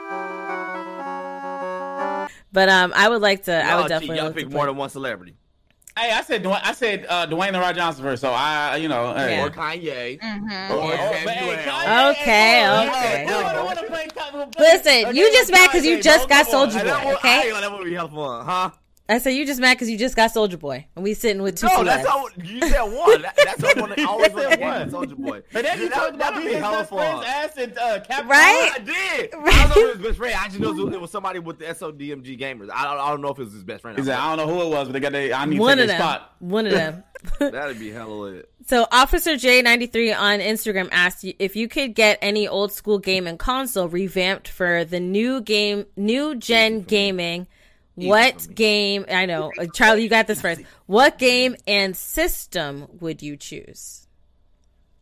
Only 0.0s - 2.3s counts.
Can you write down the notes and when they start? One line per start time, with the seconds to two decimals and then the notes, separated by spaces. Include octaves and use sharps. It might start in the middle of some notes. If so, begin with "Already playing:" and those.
Already playing: E4 G4 G5
0.10 F#3
0.29 E4
0.48 F#3 F#4 F#5
0.67 F#3
0.74 E4 E5
0.85 F#3
0.98 C#4 C#5
1.05 F#3
1.23 C#4
1.42 F#3
1.60 F#3
1.80 C#4
1.98 G3 D4 D5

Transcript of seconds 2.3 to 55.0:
But um, I would like to. I Y'all, would definitely y'all like to pick play- more than one celebrity. Hey, I said Dwayne, I said uh, Dwayne the Rock Johnson first, so I, you know, hey. Yeah. Or Kanye. Mm-hmm. Or Yeah. Samuel. Hey, Kanye, Okay, hey, okay. you wanna- wanna play Kanye- Listen, okay, you just mad because you just got come on. Soulja Boy, okay? I ain't gonna- That would be helpful, huh? I said you just mad because you just got Soulja Boy, and we sitting with two. No, celebs. that's how you said one. That, that's what I always want to One. Soulja Boy. But then you That- talked about being his hella best friend's ass and uh, Captain Right? I did. I don't know if it was his best friend. I just know it was somebody with the SODMG gamers. I don't, I don't know if it was his best friend. He said, I don't know who it was, but they got their, I need one to of take them. their spot. One of them. That'd be hella lit. so Officer J93 on Instagram asked you if you could get any old school game and console revamped for the new game, new gen gaming. What game? I know, Uh, Charlie, you got this first. What game and system would you choose?